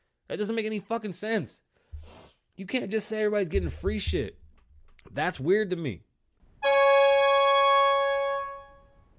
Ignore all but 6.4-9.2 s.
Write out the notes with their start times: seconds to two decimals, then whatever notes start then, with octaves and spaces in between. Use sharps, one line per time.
6.64 C#5 G#5